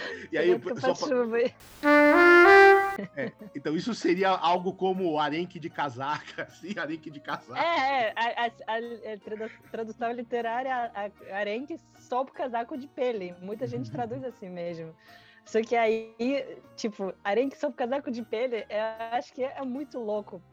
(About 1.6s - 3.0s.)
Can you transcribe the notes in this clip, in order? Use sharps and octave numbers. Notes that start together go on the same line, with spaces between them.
D4
F4
G4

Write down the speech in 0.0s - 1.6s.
E aí, só pra...